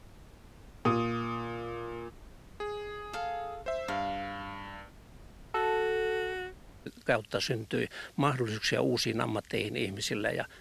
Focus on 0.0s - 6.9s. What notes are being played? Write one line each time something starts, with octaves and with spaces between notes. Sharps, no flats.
A#2 D#6
G#4
A4 F5
C5 E5
G2 F5
F#4 A4